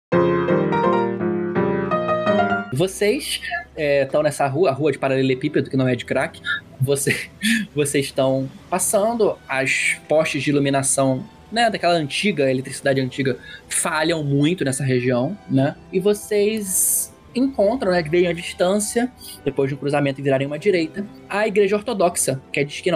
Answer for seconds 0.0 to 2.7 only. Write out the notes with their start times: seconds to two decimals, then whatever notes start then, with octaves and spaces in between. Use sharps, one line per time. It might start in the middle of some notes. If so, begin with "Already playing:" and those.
0.12 F2 C#3 F3 C5 C6
0.48 F2 D#3 G3 C5 C6
0.72 A#4 A#5
0.83 A#2 G3 C5 C6
0.93 A#4 A#5
1.20 G#2 F3
1.55 F2 C#3 G3
1.91 A#2 F3 D#5 D#6
2.08 D#5 D#6
2.26 G#2 G3 D#5 D#6
2.38 F5 F6
2.50 F5 F6